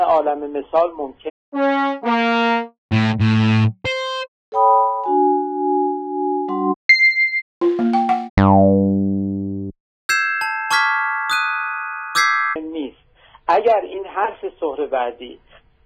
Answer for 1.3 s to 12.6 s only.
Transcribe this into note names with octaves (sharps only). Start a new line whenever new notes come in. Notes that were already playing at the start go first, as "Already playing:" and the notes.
C#4
A#3
A2
A2
C5
A4 C#5 G5 B5 D#6
D4 F#4 G#5
G3 D4 F#4 F#5 C6
C7
F4
A#3
G5
F#5
G2
E6 G6 G#6 C7 E7
A5
A5 C#6 D6 F6 G#6 B6
D#6 F#6 D#7
D6 E6 G6 G#6 B6 C7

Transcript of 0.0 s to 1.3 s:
عالم مثال ممکن